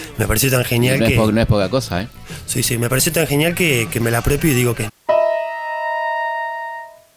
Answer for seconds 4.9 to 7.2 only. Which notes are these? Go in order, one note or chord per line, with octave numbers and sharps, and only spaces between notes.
D#5 E5 A#5 B5